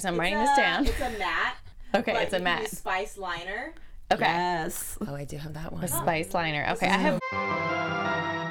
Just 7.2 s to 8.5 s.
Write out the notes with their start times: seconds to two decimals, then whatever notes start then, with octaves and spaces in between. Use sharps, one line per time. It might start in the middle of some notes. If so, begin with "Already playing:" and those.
Already playing: C5
7.32 G2
7.51 E3
7.68 E3 F5
7.87 G2
8.05 E3 A#5
8.23 E3